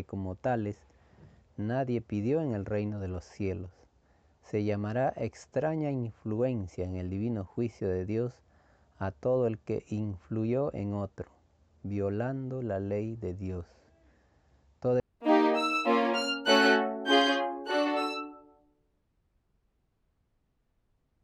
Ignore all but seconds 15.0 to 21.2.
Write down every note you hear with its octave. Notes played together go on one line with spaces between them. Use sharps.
A#3 D#4 G4
E6
A#3 C#4 F4
F6
A3 C#4 F#4 A4 F#6
C#4 F4 G#4 G6
D4 F#4 A4 F#6
E6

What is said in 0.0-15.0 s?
como tales nadie pidió en el reino de los cielos. Se llamará extraña influencia en el divino juicio de Dios a todo el que influyó en otro, violando la ley de Dios. Toda